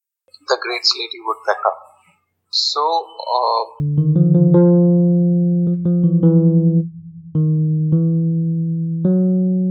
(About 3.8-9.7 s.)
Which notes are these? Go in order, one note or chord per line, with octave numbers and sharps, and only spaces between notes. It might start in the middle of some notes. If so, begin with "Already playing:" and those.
Already playing: D3
D#3
F3
F3
F3
F3
F3
E3
E3
D#3
E3
F#3